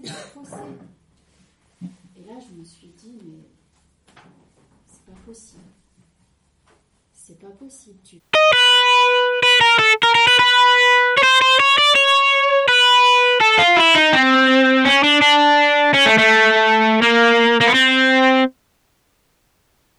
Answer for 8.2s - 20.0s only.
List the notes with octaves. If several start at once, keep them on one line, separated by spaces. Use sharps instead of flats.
D#5
B4
B4
A#4
A4
A#4
A#4
B4
B4
C#5
C5
C5
C#5
D5
C#5
B4
A4
F4
E4
D#4
C4
C#4
D4
D4
C#4
A3
A3
A#3
A#3
B3
C4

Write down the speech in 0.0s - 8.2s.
le fossé. Et là, je me suis dit, mais c'est pas possible. C'est pas possible. Tu